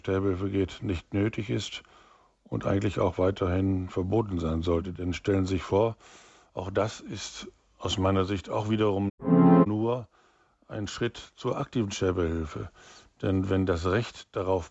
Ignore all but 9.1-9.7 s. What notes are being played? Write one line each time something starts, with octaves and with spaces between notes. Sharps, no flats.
C#3 F3 A3 C4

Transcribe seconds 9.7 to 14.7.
nur ein Schritt zur aktiven Sterbehilfe. Denn wenn das Recht darauf